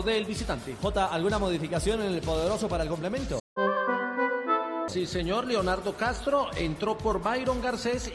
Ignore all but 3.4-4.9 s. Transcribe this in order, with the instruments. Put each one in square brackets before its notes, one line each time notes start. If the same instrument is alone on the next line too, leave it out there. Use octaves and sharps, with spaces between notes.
[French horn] G3 [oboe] C5
[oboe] D5
C5
[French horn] B3 [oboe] B4
[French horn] C4 [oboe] B4
[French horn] E4 [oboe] A4